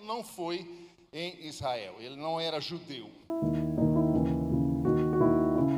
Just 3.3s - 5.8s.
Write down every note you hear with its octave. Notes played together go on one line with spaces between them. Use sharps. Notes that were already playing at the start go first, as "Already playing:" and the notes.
Already playing: E4
D#2 D#3
D#2 D#3 D#4
E4
D#2 C#3 E3
D#2 C#3 E3
D#2 D#3 F#4
F#4
D#2 D#3 E4
C#3 E4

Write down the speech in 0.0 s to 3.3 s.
não foi em Israel, ele não era judeu,